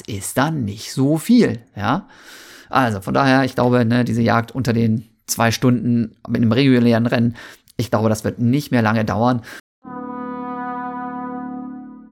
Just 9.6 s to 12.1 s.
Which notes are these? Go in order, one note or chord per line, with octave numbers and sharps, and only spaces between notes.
D1 B3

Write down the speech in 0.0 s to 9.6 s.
ist dann nicht so viel, ja. Also von daher, ich glaube, ne, diese Jagd unter den zwei Stunden mit einem regulären Rennen, ich glaube, das wird nicht mehr lange dauern.